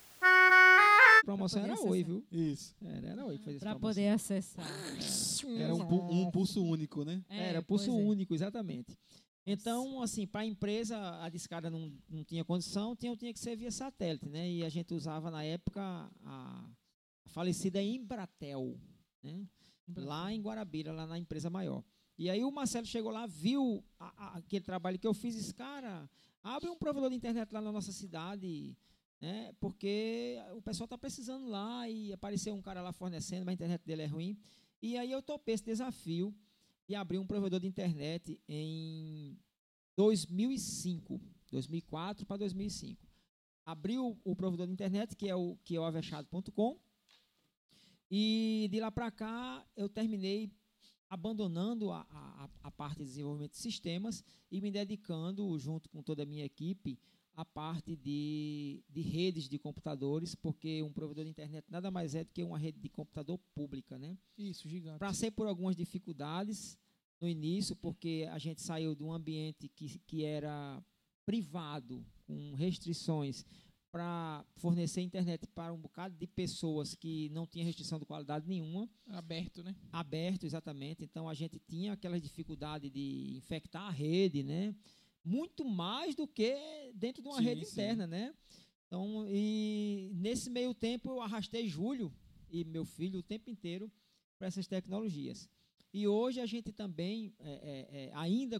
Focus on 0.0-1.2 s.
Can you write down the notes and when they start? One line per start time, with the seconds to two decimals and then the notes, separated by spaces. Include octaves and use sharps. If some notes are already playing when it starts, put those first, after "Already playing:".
0.23 F#4
0.50 F#4
0.78 G#4
0.99 C5
1.06 A4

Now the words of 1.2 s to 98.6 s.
promoção era poder Oi, viu? Isso. Era, era Oi que fazia essa Pra promoção. poder acessar. Era um, pu- um pulso único, né? É, Era pulso é. único, exatamente. Então, assim, para a empresa, a discada não, não tinha condição, tinha, tinha que ser via satélite, né? E a gente usava, na época, a, a falecida Embratel, né? Lá em Guarabira, lá na empresa maior. E aí o Marcelo chegou lá, viu a- a- aquele trabalho que eu fiz e disse, cara, abre um provedor de internet lá na nossa cidade, né? Porque o pessoal está precisando lá e apareceu um cara lá fornecendo, mas a internet dele é ruim. E aí eu topei esse desafio e abri um provedor de internet em 2005, 2004 para 2005. Abri o provedor de internet, que é o, que é o avechado.com, e de lá para cá eu terminei abandonando a, a, a parte de desenvolvimento de sistemas e me dedicando, junto com toda a minha equipe, à parte de, de redes de computadores, porque um provedor de internet nada mais é do que uma rede de computador pública, né? Isso, gigante. Passei por algumas dificuldades no início, porque a gente saiu de um ambiente que, que era privado, com restrições, para fornecer internet para um bocado de pessoas que não tinha restrição de qualidade nenhuma, Aberto, né? aberto exatamente. Então a gente tinha aquela dificuldade de infectar a rede, né? Muito mais do que dentro de uma Sim, rede sim. interna, né? Então, e nesse meio tempo eu arrastei Júlio e meu filho o tempo inteiro para essas tecnologias. E hoje a gente também é, é, é, ainda